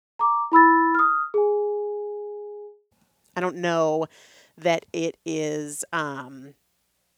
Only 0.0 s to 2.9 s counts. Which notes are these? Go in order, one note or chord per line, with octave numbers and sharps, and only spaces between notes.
A#5 D6
E4 B5 E6 A6
D#6 F6
G#4 G#5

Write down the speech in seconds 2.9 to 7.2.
I don't know that it is um,